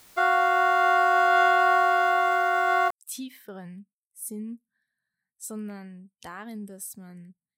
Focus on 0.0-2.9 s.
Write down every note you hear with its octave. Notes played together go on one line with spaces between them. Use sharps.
F#4 F5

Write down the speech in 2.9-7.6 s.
tieferen Sinn, sondern darin, dass man